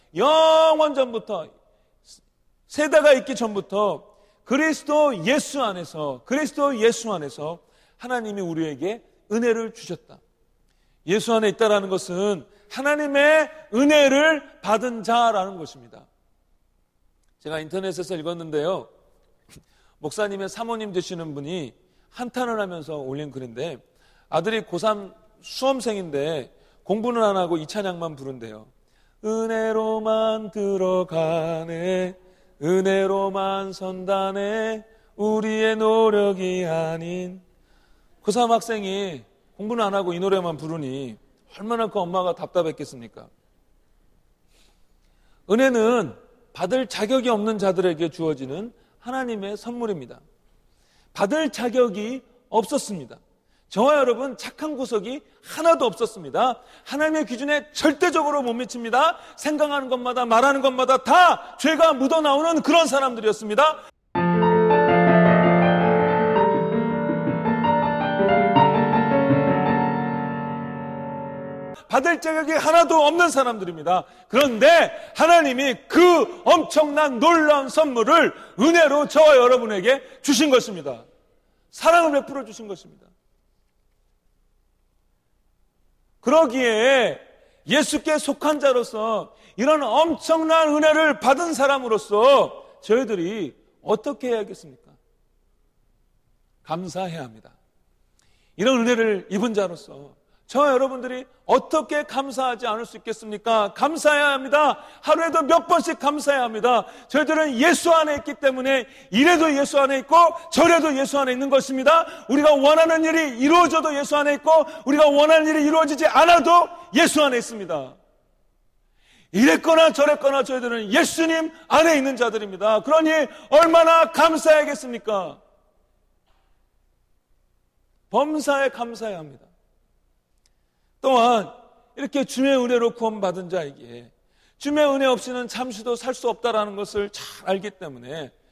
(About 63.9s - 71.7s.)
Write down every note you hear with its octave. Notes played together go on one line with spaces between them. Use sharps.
F3 A5
A3
A#5
A3
D4 A5
F3 F5
F3 E5
A#2 D#5
F3 F5
D4 G5
A3 G#5
D4
A5
A3
G3 A#5
E3
A#3
D4
E3
E3
A#3 A5
D4 A#5
D4 A5
D4 G5
G3
F5
G3
D3 A#5
A#3 A5
A#3 A5
C#4
D3
F#3
A#3 A5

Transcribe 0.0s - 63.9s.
영원 전부터 세대가 있기 전부터 그리스도 예수 안에서 그리스도 예수 안에서 하나님이 우리에게 은혜를 주셨다. 예수 안에 있다라는 것은 하나님의 은혜를 받은 자라는 것입니다. 제가 인터넷에서 읽었는데요. 목사님의 사모님 되시는 분이 한탄을 하면서 올린 글인데 아들이 고3 수험생인데 공부는 안 하고 이 찬양만 부른대요. 은혜로만 들어가네 은혜로만 선다네 우리의 노력이 아닌 고3 학생이 공부는 안 하고 이 노래만 부르니 얼마나 그 엄마가 답답했겠습니까? 은혜는 받을 자격이 없는 자들에게 주어지는 하나님의 선물입니다. 받을 자격이 없었습니다. 저와 여러분 착한 구석이 하나도 없었습니다. 하나님의 기준에 절대적으로 못 미칩니다. 생각하는 것마다 말하는 것마다 다 죄가 묻어나오는 그런 사람들이었습니다.